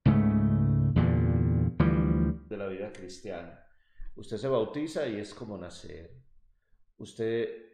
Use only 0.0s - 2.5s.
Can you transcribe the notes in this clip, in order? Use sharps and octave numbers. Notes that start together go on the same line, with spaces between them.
C#2 G#2 C#3 A3
E2 G2 A#2 D3
D2 E3 F3 G3